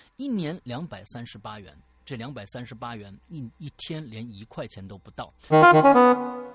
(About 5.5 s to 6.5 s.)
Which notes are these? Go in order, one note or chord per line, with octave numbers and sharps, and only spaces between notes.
D#3
F4
D#3
C#4
B3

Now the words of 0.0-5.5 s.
一年两百三十八元，这两百三十八元一一天连一块钱都不到，